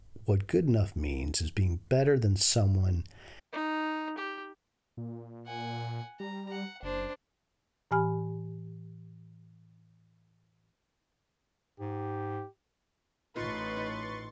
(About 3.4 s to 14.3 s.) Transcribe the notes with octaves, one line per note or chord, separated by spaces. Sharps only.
D#4
G4
A#2
F#5 G#5
G3 A#5
F#5
F#1 D4 C5
A2 E3 G4 G#5 B5 F6
G#2 G4
A1 A2 D#4 F4 B4 C6 C#6 A6
D#4